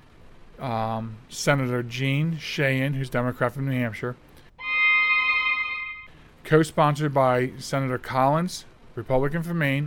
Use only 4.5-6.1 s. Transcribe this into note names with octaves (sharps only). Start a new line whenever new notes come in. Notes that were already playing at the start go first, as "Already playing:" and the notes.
C6 D#6